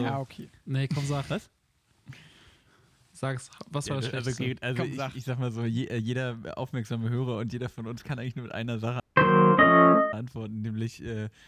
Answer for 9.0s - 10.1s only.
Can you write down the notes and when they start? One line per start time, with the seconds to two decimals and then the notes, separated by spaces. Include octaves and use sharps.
9.17 D#3 F#3 A#3 C5
9.58 F3 A3 C#4 D#5